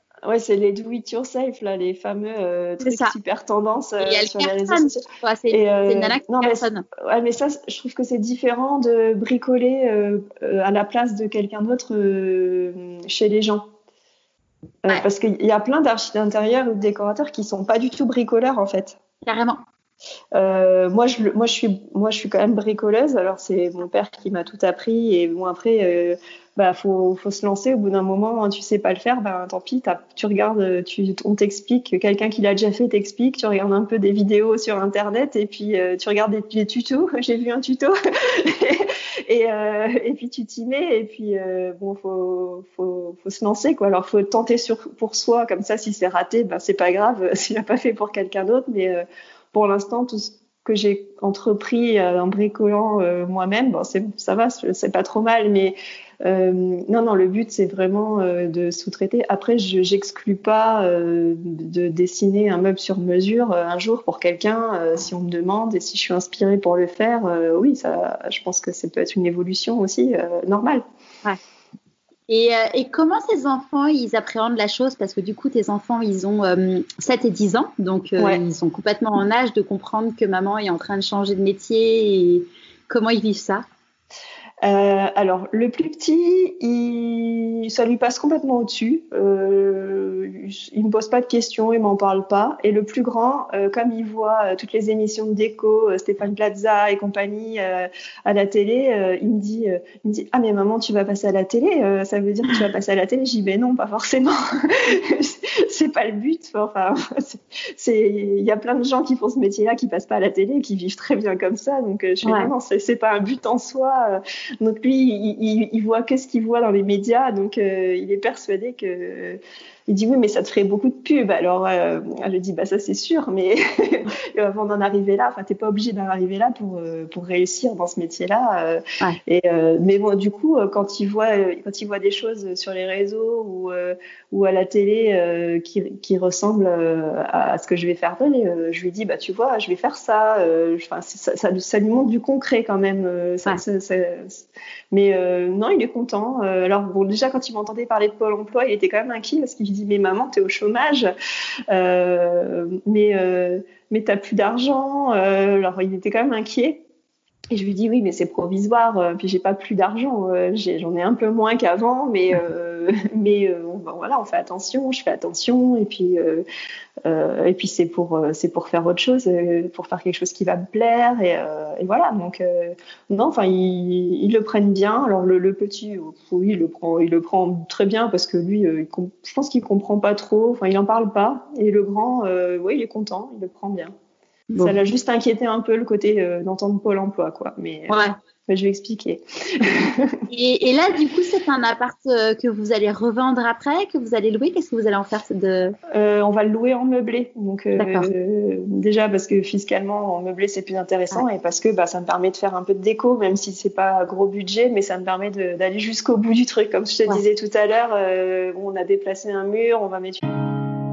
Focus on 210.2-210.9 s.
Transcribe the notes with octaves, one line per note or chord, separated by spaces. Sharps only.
C#3 G#3 C#4 D#4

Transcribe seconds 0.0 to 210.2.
Ouais, c'est les do it yourself là, les fameux euh, trucs super tendance euh, sur les réseaux sociaux. c'est euh, non. Mais, ouais, mais ça, je trouve que c'est différent de bricoler euh, euh, à la place de quelqu'un d'autre chez les gens. Ouais. Parce qu'il y a plein d'architectes d'intérieur ou de décorateurs qui sont pas du tout bricoleurs en fait. Carrément. Euh, moi, je, moi, je suis, moi, je suis quand même bricoleuse. Alors, c'est mon père qui m'a tout appris. Et bon, après, euh, bah, faut, faut se lancer. Au bout d'un moment, hein, tu sais pas le faire, bah, tant pis. Tu regardes, tu, on t'explique. Quelqu'un qui l'a déjà fait t'explique. Tu regardes un peu des vidéos sur Internet et puis euh, tu regardes des, tutos. J'ai vu un tuto. et, euh, et puis tu t'y mets. Et puis bon, faut, faut, faut se lancer quoi. Alors, faut tenter sur pour soi. Comme ça, si c'est raté, bah, c'est pas grave. S'il n'a pas fait pour quelqu'un d'autre, mais pour l'instant, tout ce que j'ai entrepris euh, en bricolant euh, moi-même, bon, ça va, c'est pas trop mal, mais euh, non, non, le but c'est vraiment de sous-traiter. Après, je j'exclus pas de dessiner un meuble sur mesure un jour pour quelqu'un si on me demande et si je suis inspirée pour le faire. oui, ça, je pense que ça peut être une évolution aussi normale. Ouais. Et, euh, et, comment ces enfants, ils appréhendent la chose? Parce que du coup, tes enfants, ils ont 7 euh, et 10 ans, donc euh, ils sont complètement en âge de comprendre que maman est en train de changer de métier. Et comment ils vivent ça? Euh, alors, le plus petit, il, ça lui passe complètement au-dessus. Euh, il ne pose pas de questions, il m'en parle pas. Et le plus grand, euh, comme il voit euh, toutes les émissions de déco, euh, Stéphane Plaza et compagnie à la télé, il me dit, il me dit, ah mais maman, tu vas passer à la télé Ça veut dire que tu vas passer à la télé J'y dis, non, pas forcément. c'est pas le but. Enfin, c'est, il y a plein de gens qui font ce métier-là, qui passent pas à la télé, qui vivent très bien comme ça. Donc, je suis ouais. non, c'est pas un but en soi. Donc lui, il, il, voit que ce qu'il voit dans les médias, donc euh, il est persuadé que il dit oui, mais ça te ferait beaucoup de pub. Alors, euh, je dis bah ça c'est sûr, mais avant d'en arriver là, enfin t'es pas obligé d'en arriver là pour euh, pour réussir dans ce métier-là. Euh, ouais. Et euh, mais bon, du coup, quand il voit quand il voit des choses sur les réseaux ou ou à la télé qui qui ressemblent à, ce que je vais faire donner, je lui dis bah tu vois, je vais faire ça. Enfin ça, ça, ça, lui montre du concret quand même. Ça, ouais. ça, mais non, il est content. alors bon, déjà quand il m'entendait parler de Pôle Emploi, il était quand même inquiet parce qu'il mais maman t'es au chômage euh, mais euh, mais t'as plus d'argent euh, alors il était quand même inquiet Et je lui dis oui, mais c'est provisoire. Puis j'ai pas plus d'argent. J'en ai, un peu moins qu'avant, mais euh, mais voilà, on fait attention. Je fais attention. Et puis et puis c'est pour c'est pour faire autre chose, pour faire quelque chose qui va me plaire. Et, voilà. Donc non, enfin ils, le prennent bien. Alors le, le, petit, oui, il le prend, il le prend très bien parce que lui, je pense qu'il comprend pas trop. Enfin, il en parle pas. Et le grand, oui, il est content. Il le prend bien. Ça l'a juste inquiété un peu le côté euh, d'entendre Pôle emploi, quoi. Mais euh, je vais expliquer. et, et, là, du coup, c'est un appart euh, que vous allez revendre après, que vous allez louer. Qu'est-ce que vous allez en faire de euh, On va le louer en meublé. Donc déjà parce que fiscalement, en meublé, c'est plus intéressant et parce que bah, ça me permet de faire un peu de déco, même si c'est pas gros budget, mais ça me permet d'aller jusqu'au bout du truc. Comme je te disais tout à l'heure, on a déplacé un mur, on va mettre